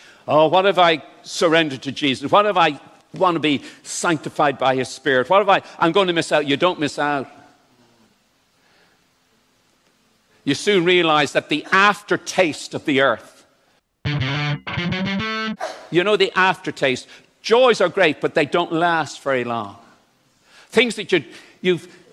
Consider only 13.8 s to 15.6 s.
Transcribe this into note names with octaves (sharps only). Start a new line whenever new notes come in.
D3
C3
C#3
D3
F3
F#3
G3
A3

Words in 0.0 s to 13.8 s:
Oh, what have I surrendered to Jesus? What have I want to be sanctified by His Spirit? What if I, I'm going to miss out? You don't miss out. You soon realize that the aftertaste of the earth,